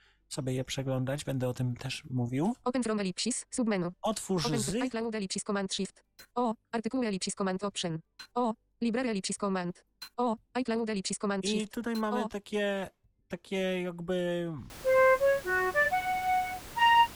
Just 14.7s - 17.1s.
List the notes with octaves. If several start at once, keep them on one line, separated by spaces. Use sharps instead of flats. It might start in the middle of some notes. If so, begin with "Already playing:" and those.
C5
C#5
F#4
D5
F#5
A#5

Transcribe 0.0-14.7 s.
sobie je przeglądać. Będę o tym też mówił. Open from Elipsis. Submenu. Otwórz Open z. iCloud Elipsis Command Shift. O. Artykuły Elipsis Command Option. O. Library Elipsis Command. O. iCloud Elipsis Command I Shift. tutaj mamy O. takie, takie jakby